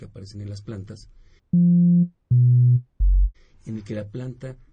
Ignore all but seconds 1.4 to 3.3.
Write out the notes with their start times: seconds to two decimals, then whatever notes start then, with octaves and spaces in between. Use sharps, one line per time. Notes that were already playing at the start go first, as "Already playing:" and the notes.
1.53 F3
2.31 B2
3.00 F#1